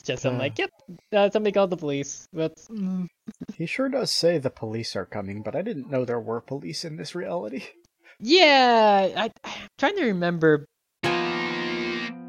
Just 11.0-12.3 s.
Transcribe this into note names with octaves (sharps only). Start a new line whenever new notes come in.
F3 A#3 B3 D#4 F4 G#5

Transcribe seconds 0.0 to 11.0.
Just I'm like, yep, uh, somebody called the police. Whoops. he sure does say the police are coming, but I didn't know there were police in this reality. Yeah, I, I'm trying to remember.